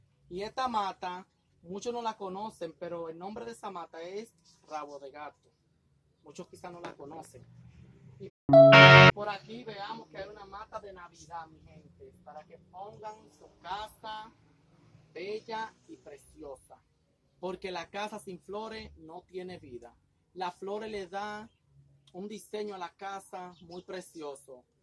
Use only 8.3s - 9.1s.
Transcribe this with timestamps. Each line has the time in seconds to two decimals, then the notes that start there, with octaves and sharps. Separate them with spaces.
8.49 C#3 E5
8.73 F#3 A#4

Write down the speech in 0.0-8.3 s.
Y esta mata, muchos no la conocen, pero el nombre de esa mata es rabo de gato. Muchos quizás no la conocen. Y